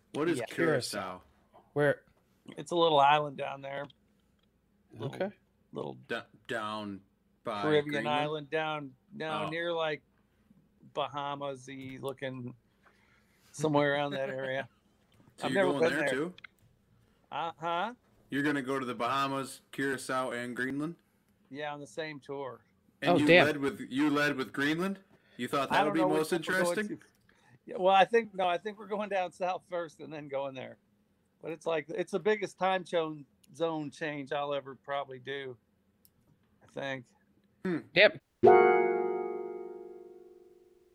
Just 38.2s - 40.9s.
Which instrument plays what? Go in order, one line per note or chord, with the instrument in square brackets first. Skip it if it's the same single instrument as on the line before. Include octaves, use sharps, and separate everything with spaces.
[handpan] F4 F#4 G#4 A#4 F5 F#5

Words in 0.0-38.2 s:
What is Yeah. Curacao? Where? It's a little island down there, little, Okay. little D- down by Caribbean Greenland? island down down Oh. near like Bahamasy looking somewhere around that area. So I've you're never going been there, there. too? Uh huh. You're gonna go to the Bahamas, Curacao, and Greenland. Yeah, on the same tour. And Oh, you damn. led with you led with Greenland. You thought that would be most one we're interesting. To. Yeah, well, I think no, I think we're going down south first and then going there. But it's like it's the biggest time zone zone change I'll ever probably do. I think. Hmm. Yep.